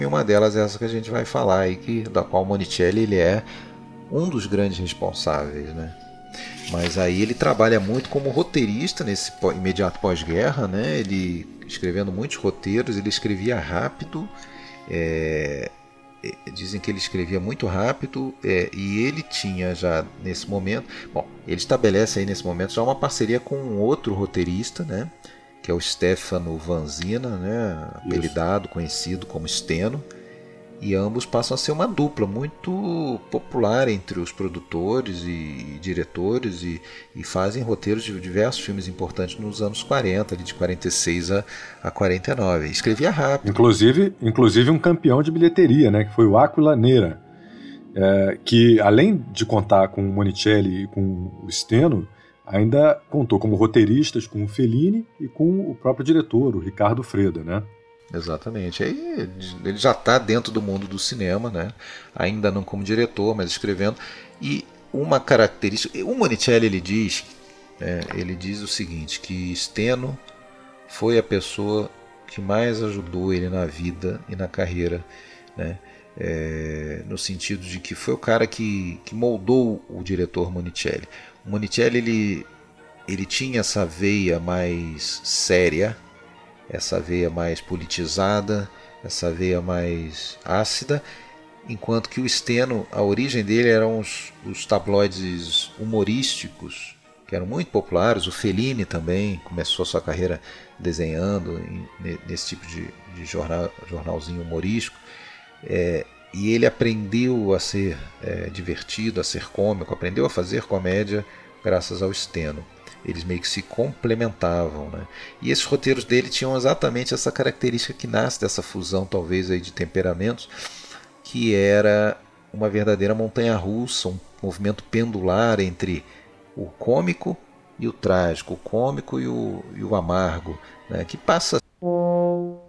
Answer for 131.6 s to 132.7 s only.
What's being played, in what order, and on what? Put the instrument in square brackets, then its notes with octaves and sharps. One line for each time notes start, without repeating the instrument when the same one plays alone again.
[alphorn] F3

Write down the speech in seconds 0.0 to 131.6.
e uma delas é essa que a gente vai falar aí que da qual Monicelli ele é um dos grandes responsáveis, né? Mas aí ele trabalha muito como roteirista nesse imediato pós-guerra, né? Ele escrevendo muitos roteiros, ele escrevia rápido, é, é, dizem que ele escrevia muito rápido é, e ele tinha já nesse momento, bom, ele estabelece aí nesse momento já uma parceria com um outro roteirista, né, que é o Stefano Vanzina, né, apelidado, conhecido como Steno, e ambos passam a ser uma dupla muito popular entre os produtores e diretores e, e, fazem roteiros de diversos filmes importantes nos anos 40, ali de 46 a, a 49. Escrevia rápido. Inclusive, inclusive um campeão de bilheteria, né, que foi o Aquila Neira, é, que além de contar com o Monicelli e com o Steno, ainda contou como roteiristas com o Fellini e com o próprio diretor, o Ricardo Freda, né? Exatamente. Aí ele já está dentro do mundo do cinema, né? ainda não como diretor, mas escrevendo. E uma característica. O Monicelli ele diz, é, ele diz o seguinte: que Steno foi a pessoa que mais ajudou ele na vida e na carreira. Né? É, no sentido de que foi o cara que, que moldou o diretor Monicelli. O Monicelli ele, ele tinha essa veia mais séria essa veia mais politizada, essa veia mais ácida, enquanto que o Steno, a origem dele eram os, os tabloides humorísticos, que eram muito populares. O Fellini também começou sua carreira desenhando em, nesse tipo de, de jornal, jornalzinho humorístico. É, e ele aprendeu a ser é, divertido, a ser cômico, aprendeu a fazer comédia graças ao Steno eles meio que se complementavam. Né? E esses roteiros dele tinham exatamente essa característica que nasce dessa fusão, talvez, aí de temperamentos, que era uma verdadeira montanha russa, um movimento pendular entre o cômico e o trágico, o cômico e o, e o amargo, né? que passa a